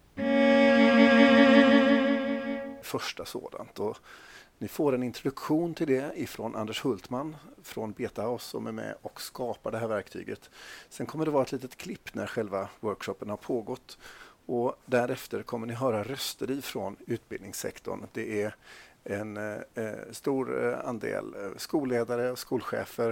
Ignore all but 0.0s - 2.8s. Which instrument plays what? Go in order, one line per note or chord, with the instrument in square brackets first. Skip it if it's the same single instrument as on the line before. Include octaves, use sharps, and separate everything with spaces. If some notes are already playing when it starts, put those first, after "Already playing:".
[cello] A#3 C#4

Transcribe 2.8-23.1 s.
första sådant. Och ni får en introduktion till det ifrån Anders Hultman från Betahouse som är med och skapar det här verktyget. Sen kommer det vara ett litet klipp när själva workshopen har pågått och därefter kommer ni höra röster ifrån utbildningssektorn. Det är en eh, eh stor eh, andel eh, skolledare, skolchefer,